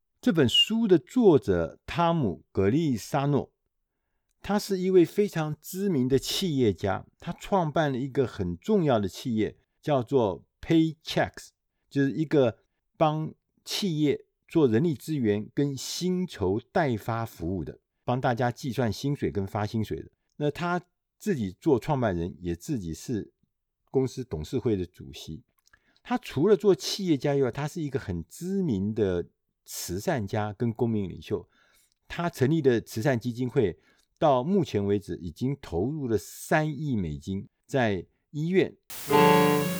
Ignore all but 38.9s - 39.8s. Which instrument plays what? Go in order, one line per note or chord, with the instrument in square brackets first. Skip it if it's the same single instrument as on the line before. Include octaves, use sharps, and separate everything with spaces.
[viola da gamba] G2 F3 C#5 [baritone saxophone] D3 [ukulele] G#4 A5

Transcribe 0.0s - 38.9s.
这本书的作者汤姆·格利沙诺，他是一位非常知名的企业家，他创办了一个很重要的企业，叫做 Paychex，就是一个帮企业做人力资源跟薪酬代发服务的，帮大家计算薪水跟发薪水的。那他自己做创办人，也自己是公司董事会的主席。他除了做企业家以外，他是一个很知名的慈善家跟公民领袖。他成立的慈善基金会到目前为止已经投入了三亿美金，在医院、